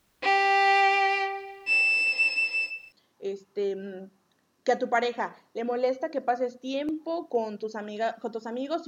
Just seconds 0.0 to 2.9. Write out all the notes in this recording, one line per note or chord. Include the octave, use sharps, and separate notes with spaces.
G4
E7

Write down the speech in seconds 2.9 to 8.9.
este, que a tu pareja le molesta que pases tiempo con tus, amiga, con tus amigos